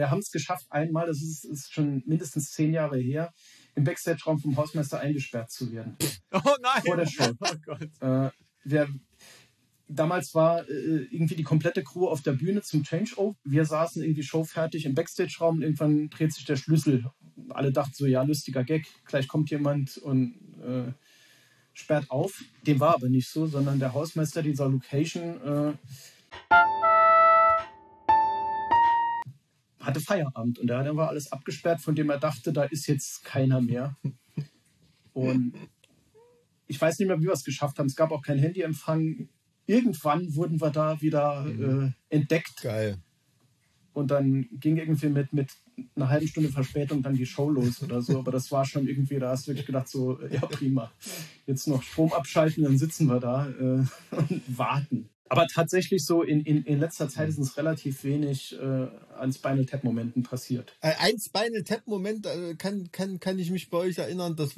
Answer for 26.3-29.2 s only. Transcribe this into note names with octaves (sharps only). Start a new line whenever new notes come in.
F5 A5
E5
A5
A#5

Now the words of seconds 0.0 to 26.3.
Wir haben es geschafft, einmal, das ist, ist schon mindestens zehn Jahre her, im Backstage-Raum vom Hausmeister eingesperrt zu werden. Oh nein! Vor der Show. Oh Gott. Äh, wir, damals war äh, irgendwie die komplette Crew auf der Bühne zum Changeover. Wir saßen irgendwie showfertig im Backstage-Raum und irgendwann dreht sich der Schlüssel. Alle dachten so, ja, lustiger Gag, gleich kommt jemand und äh, sperrt auf. Dem war aber nicht so, sondern der Hausmeister dieser Location äh,